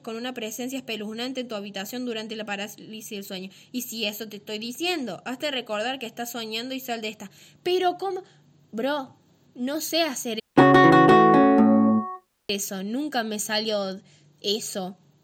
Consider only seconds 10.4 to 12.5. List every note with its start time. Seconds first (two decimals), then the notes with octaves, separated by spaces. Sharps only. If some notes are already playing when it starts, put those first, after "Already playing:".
10.58 C#3 F#4
10.74 F#4
10.84 E3
10.92 F#4
11.08 A3 F#4
11.34 C#4
11.58 A2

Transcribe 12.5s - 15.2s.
eso, nunca me salió eso